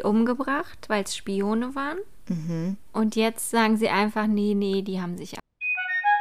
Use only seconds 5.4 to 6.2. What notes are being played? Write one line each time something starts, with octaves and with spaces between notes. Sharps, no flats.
D#7
F#5
A#6
G#5